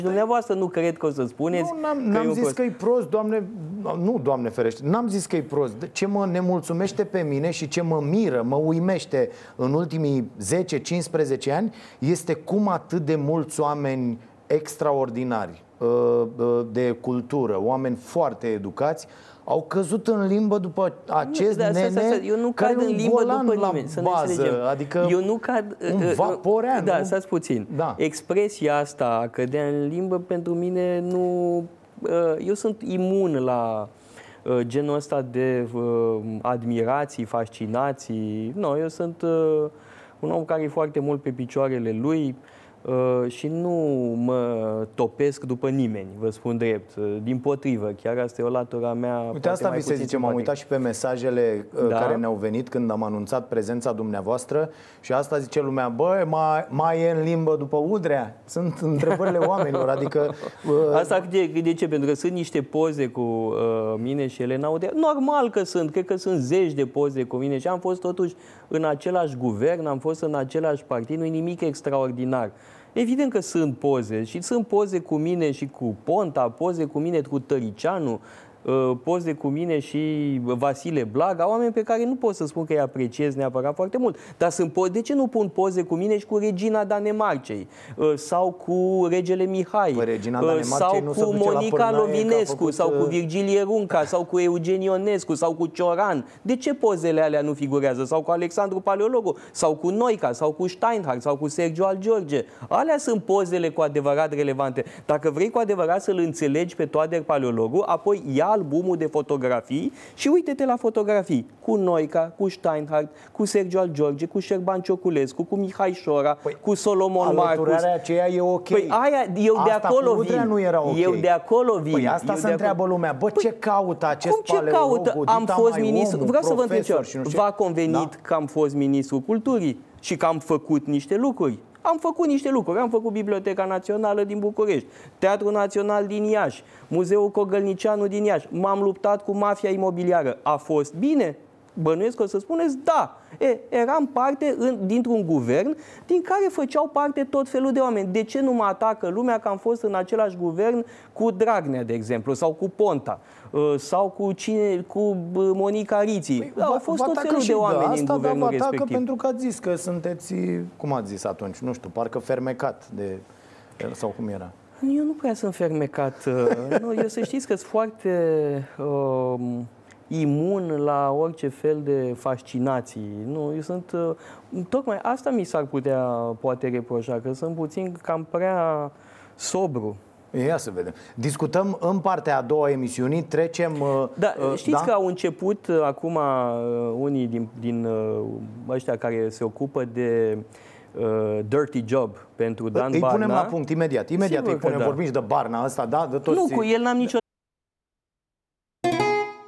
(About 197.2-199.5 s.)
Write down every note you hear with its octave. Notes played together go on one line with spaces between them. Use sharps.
F4
E4
G#4